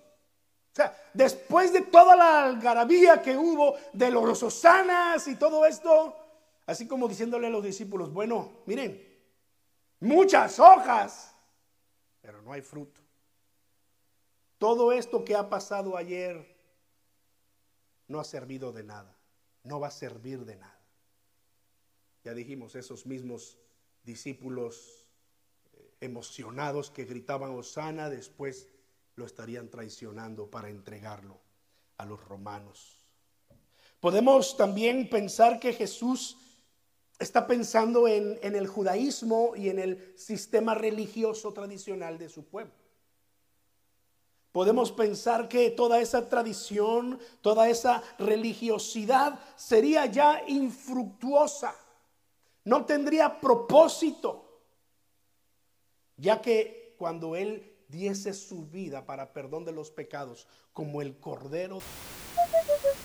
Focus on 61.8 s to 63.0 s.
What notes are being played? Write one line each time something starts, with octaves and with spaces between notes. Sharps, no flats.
F5
E5
D5
C#5